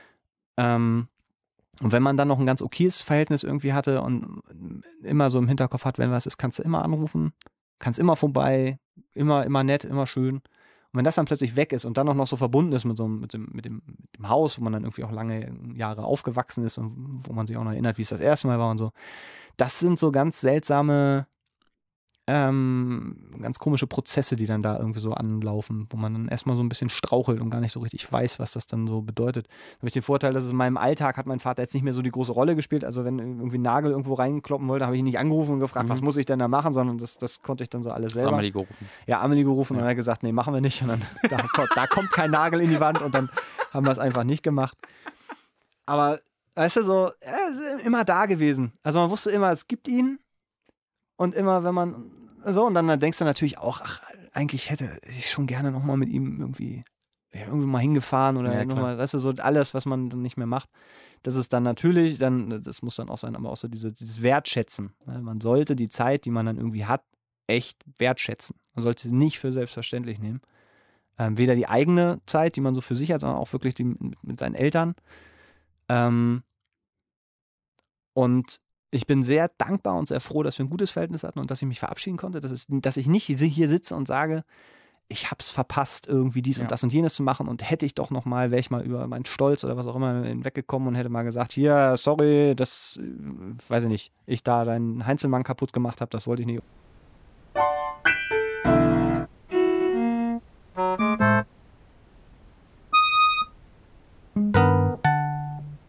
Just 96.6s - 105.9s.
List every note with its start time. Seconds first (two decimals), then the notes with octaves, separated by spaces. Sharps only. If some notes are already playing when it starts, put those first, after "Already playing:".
97.55 D5 F#5 A5 C6
98.05 F#6 G6 B6 D7 E7
98.31 A4
98.65 B1 D3 E3 E4 E5
99.51 E4 F#4
99.93 A#3
100.77 F#3
100.99 G#3 A3 D6
101.20 A2 G#3 A3 A4 C5
102.93 D#6
104.36 G#3
104.54 G2 D#3 B3 D4 A#4 B4
105.05 D3 F#5 A5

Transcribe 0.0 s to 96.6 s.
Ähm, und wenn man dann noch ein ganz okayes Verhältnis irgendwie hatte und immer so im Hinterkopf hat, wenn was ist, kannst du immer anrufen, kannst immer vorbei, immer, immer nett, immer schön. Und wenn das dann plötzlich weg ist und dann auch noch so verbunden ist mit so einem, mit dem, mit dem, mit dem Haus, wo man dann irgendwie auch lange Jahre aufgewachsen ist und wo man sich auch noch erinnert, wie es das erste Mal war und so. Das sind so ganz seltsame, ähm, ganz komische Prozesse, die dann da irgendwie so anlaufen, wo man dann erstmal so ein bisschen strauchelt und gar nicht so richtig weiß, was das dann so bedeutet. Da habe ich den Vorteil, dass es in meinem Alltag hat mein Vater jetzt nicht mehr so die große Rolle gespielt. Also wenn irgendwie ein Nagel irgendwo reinkloppen wollte, habe ich ihn nicht angerufen und gefragt, Mhm. was muss ich denn da machen, sondern das, das konnte ich dann so alles selber. Amelie gerufen. Ja, Amelie gerufen und Ja. er hat gesagt, nee, machen wir nicht. Und dann, da, kommt- da kommt kein Nagel in die Wand und dann haben wir es einfach nicht gemacht. Aber, weißt du, so, er ist immer da gewesen. Also man wusste immer, es gibt ihn. Und immer, wenn man so, und dann denkst du natürlich auch, ach, eigentlich hätte ich schon gerne nochmal mit ihm irgendwie, wäre irgendwie mal hingefahren oder Ja, nochmal, weißt du, so alles, was man dann nicht mehr macht. Das ist dann natürlich, dann, das muss dann auch sein, aber auch so diese, dieses Wertschätzen. Ne? Man sollte die Zeit, die man dann irgendwie hat, echt wertschätzen. Man sollte sie nicht für selbstverständlich nehmen. Ähm, weder die eigene Zeit, die man so für sich hat, sondern auch wirklich die mit, mit seinen Eltern. Ähm, und ich bin sehr dankbar und sehr froh, dass wir ein gutes Verhältnis hatten und dass ich mich verabschieden konnte, dass, es, dass ich nicht hier sitze und sage, ich hab's verpasst, irgendwie dies Ja. und das und jenes zu machen und hätte ich doch noch mal, wäre ich mal über meinen Stolz oder was auch immer hinweggekommen und hätte mal gesagt, hier, sorry, das, äh, weiß ich nicht, ich da deinen Heinzelmann kaputt gemacht habe, das wollte ich nicht